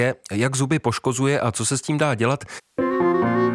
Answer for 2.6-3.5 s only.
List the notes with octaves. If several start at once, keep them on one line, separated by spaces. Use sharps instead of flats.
C4 F4
F#4
F3 F4
F#4
A#2 F4
F#4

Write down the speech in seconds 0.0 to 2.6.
Jak zuby poškozuje a co se s tím dá dělat,